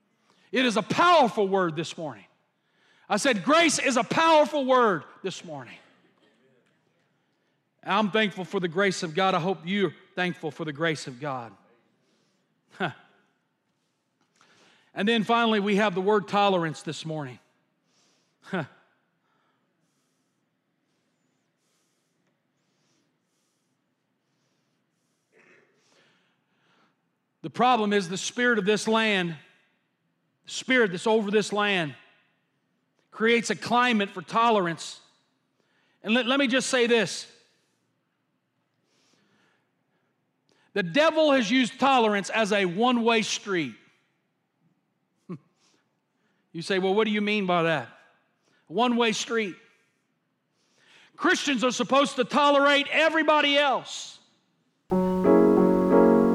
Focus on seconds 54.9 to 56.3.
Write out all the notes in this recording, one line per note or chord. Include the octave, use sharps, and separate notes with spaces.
F#3
A#3 C#4 E4 G#4
F#3
A#3 C#4 E4 G#4